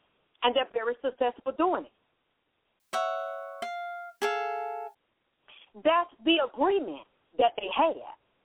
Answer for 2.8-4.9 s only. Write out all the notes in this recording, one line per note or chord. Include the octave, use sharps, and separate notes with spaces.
C#5 E5 F#5
F5
G#4 A4 F5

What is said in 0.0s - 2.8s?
and they're very successful doing it.